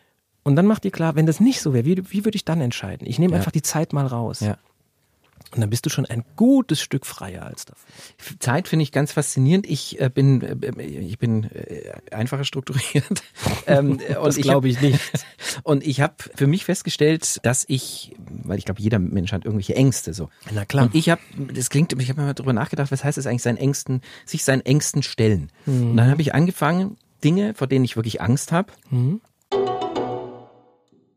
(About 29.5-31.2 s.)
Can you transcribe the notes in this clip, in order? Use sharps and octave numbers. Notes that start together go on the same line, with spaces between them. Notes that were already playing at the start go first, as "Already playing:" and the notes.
B2 A3 C#4 G4
F#4
E4
B2 A3 C#4 D4